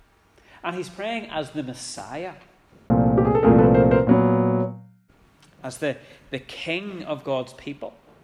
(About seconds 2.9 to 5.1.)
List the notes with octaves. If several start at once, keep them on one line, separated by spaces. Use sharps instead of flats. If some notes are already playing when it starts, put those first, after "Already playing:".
Already playing: C2 A#2 F3 A3 C4
G4
G#4
A4
C2 A#2 F3 A3 C4 G#4 A#4
A4 B4
A#4 C5
A#4 C5
A#2 F#3 B3